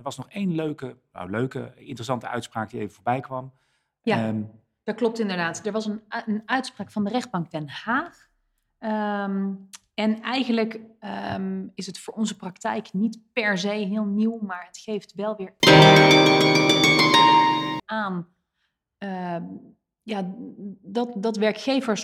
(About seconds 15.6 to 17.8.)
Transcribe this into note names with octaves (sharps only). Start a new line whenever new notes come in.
C3 D#3 G3 C4 C6 C#6
D6
C#6
D6
C#6
C#6
D6
D6
C#6
C6
A#5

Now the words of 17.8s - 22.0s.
aan ja, dat, dat werkgevers